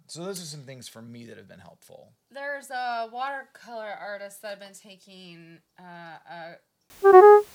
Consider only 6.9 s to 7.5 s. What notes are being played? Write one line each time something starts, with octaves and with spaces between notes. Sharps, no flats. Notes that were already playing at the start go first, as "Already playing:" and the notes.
G4
F#4
G#4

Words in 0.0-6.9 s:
So those are some things for me that have been helpful. There's a watercolor artist that I've been taking uh, a